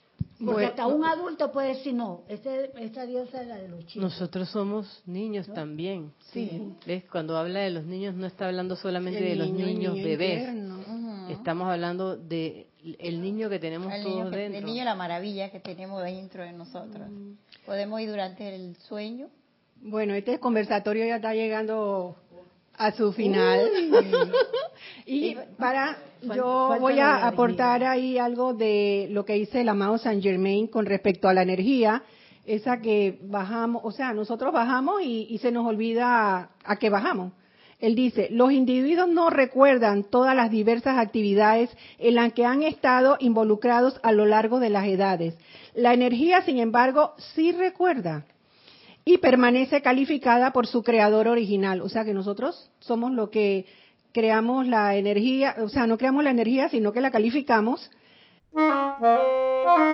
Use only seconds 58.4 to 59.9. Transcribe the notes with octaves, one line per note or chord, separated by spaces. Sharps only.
D#4
C#4
A#3
C4
F4
D#4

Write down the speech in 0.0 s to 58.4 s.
Porque Bueno. hasta un adulto puede decir, no, este, esta diosa es la de los chinos. Nosotros somos niños también. Sí. ¿Ves? Cuando habla de los niños, no está hablando solamente El de los niño niños bebés. interno. Estamos hablando de el niño que tenemos el todos que- dentro. el niño la maravilla que tenemos dentro de nosotros podemos ir durante el sueño Bueno, este conversatorio ya está llegando a su final. y para, yo voy a aportar ahí algo de lo que dice el amado San Germain con respecto a la energía, esa que bajamos, o sea, nosotros bajamos y, y se nos olvida a qué bajamos. Él dice, los individuos no recuerdan todas las diversas actividades en las que han estado involucrados a lo largo de las edades. La energía, sin embargo, sí recuerda y permanece calificada por su creador original. O sea que nosotros somos lo que creamos la energía, o sea, no creamos la energía, sino que la calificamos